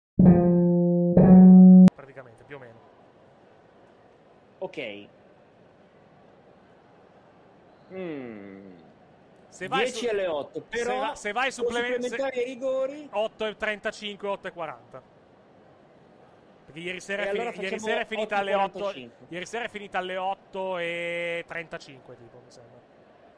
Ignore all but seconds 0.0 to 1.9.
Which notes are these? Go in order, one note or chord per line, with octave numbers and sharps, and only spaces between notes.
F#3
F3
F3
F#3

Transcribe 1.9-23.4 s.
praticamente, più o meno. Ok. Mm. Se vai 10 su- alle 8, però se, va- se vai con supplemen- supplementari ai rigori 8 e 35, 8 e 40. Perché ieri sera, allora ieri sera è finita 8 e alle 8. 45. Ieri sera è finita alle 8 e 35, tipo, mi sembra.